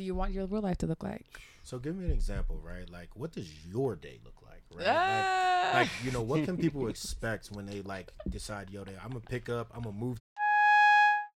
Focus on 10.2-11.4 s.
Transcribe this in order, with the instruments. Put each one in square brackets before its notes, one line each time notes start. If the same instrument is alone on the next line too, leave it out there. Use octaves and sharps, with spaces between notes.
[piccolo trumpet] G#5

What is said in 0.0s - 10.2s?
do you want your real life to look like? so give me an example, right? Like, what does your day look like, right? Ah. Like, like, you know, what can people expect when they like decide, yo, they, I'm gonna pick up, I'm gonna move